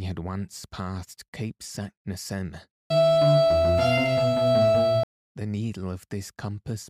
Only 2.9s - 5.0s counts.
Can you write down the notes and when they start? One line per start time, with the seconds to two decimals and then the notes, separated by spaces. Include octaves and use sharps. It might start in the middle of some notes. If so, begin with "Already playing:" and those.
Already playing: D#3 E5
3.21 D3
3.50 E2
3.65 F2
3.78 B2 F5
3.97 C3
4.08 E5
4.17 B2
4.36 B2
4.55 A2
4.74 A#2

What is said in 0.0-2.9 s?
had once passed Cape Saknussemm,